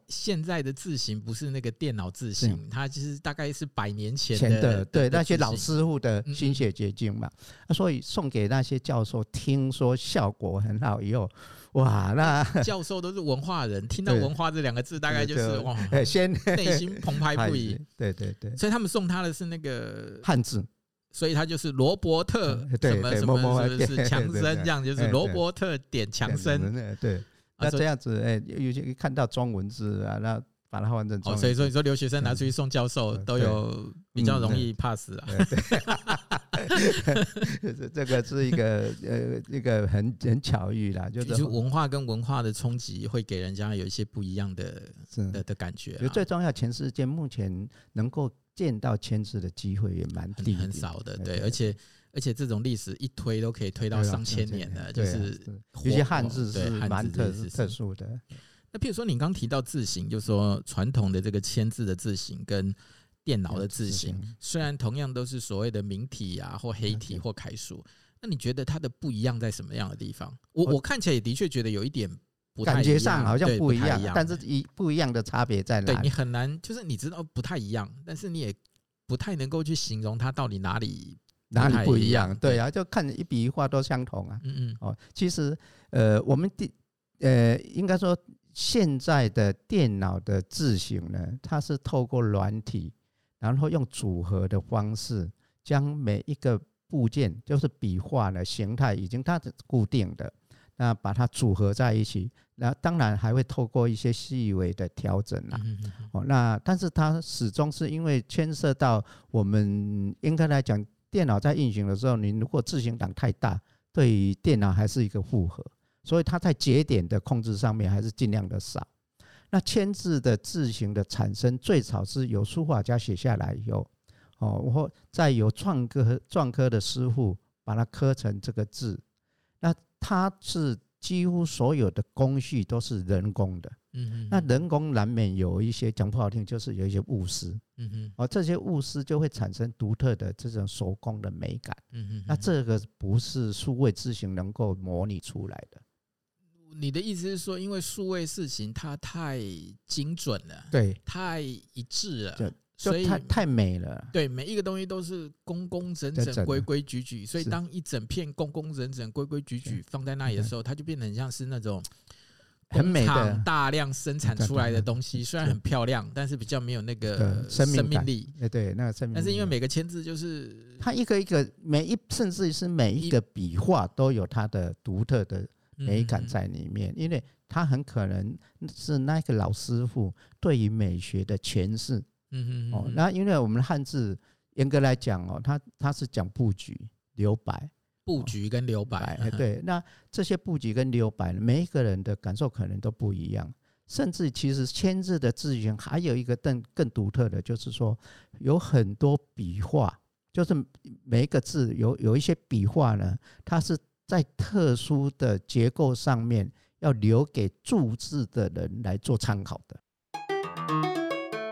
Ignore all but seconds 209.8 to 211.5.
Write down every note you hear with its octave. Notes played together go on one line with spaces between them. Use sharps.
G#5
G4
F2
E2
D#3
F#4
E4
C#5
A3